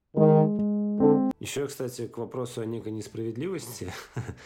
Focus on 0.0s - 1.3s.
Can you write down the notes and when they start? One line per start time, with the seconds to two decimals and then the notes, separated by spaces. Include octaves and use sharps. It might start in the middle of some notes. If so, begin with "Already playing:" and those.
0.17 D#3 G#3
0.59 G#3
1.00 D3 C4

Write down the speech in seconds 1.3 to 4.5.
Еще, кстати, к вопросу о некой несправедливости